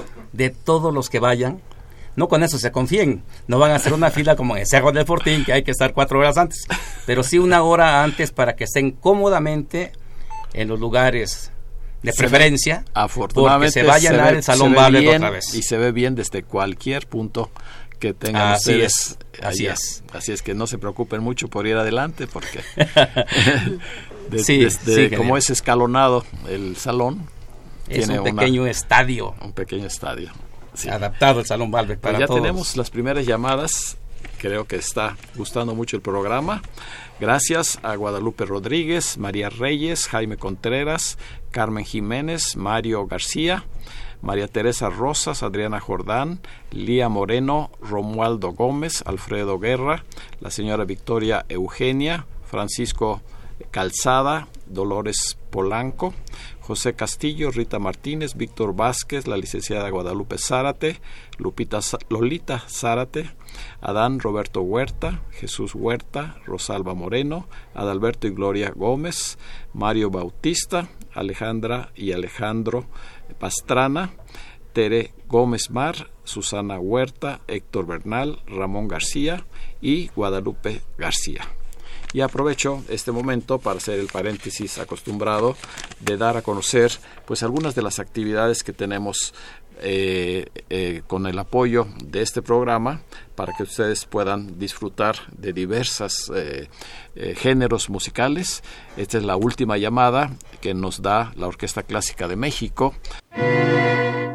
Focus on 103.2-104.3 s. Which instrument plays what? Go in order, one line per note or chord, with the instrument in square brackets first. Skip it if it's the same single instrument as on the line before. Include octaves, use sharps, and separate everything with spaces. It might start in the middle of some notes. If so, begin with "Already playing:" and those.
[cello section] B2 D3 F4 B4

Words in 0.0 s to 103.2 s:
de todos los que vayan, no con eso se confíen, no van a hacer una fila como en el Cerro del Fortín, que hay que estar cuatro horas antes, pero sí una hora antes para que estén cómodamente en los lugares de preferencia, afortunadamente porque se va a llenar el Salón Ballet otra vez. Y se ve bien desde cualquier punto que tengan Así ustedes es, así es. Así es que no se preocupen mucho por ir adelante porque de- Sí, sí, es escalonado el salón Es tiene un una- pequeño estadio un pequeño estadio. Sí. adaptado al Salón Ballet Pues para ya todos. tenemos las primeras llamadas. Creo que está gustando mucho el programa. Gracias a Guadalupe Rodríguez, María Reyes, Jaime Contreras, Carmen Jiménez, Mario García, María Teresa Rosas, Adriana Jordán, Lía Moreno, Romualdo Gómez, Alfredo Guerra, la señora Victoria Eugenia, Francisco Calzada, Dolores Polanco, José Castillo, Rita Martínez, Víctor Vázquez, la licenciada Guadalupe Zárate, Lupita Lolita Zárate, Adán Roberto Huerta, Jesús Huerta, Rosalba Moreno, Adalberto y Gloria Gómez, Mario Bautista, Alejandra y Alejandro Pastrana, Tere Gómez Mar, Susana Huerta, Héctor Bernal, Ramón García y Guadalupe García. Y aprovecho este momento para hacer el paréntesis acostumbrado de dar a conocer pues algunas de las actividades que tenemos eh, eh, con el apoyo de este programa para que ustedes puedan disfrutar de diversas eh, géneros musicales. Esta es la última llamada que nos da la Orquesta Clásica de México